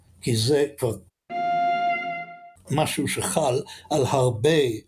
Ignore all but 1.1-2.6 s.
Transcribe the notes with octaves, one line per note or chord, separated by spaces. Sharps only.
F5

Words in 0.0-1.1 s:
כי זה כבר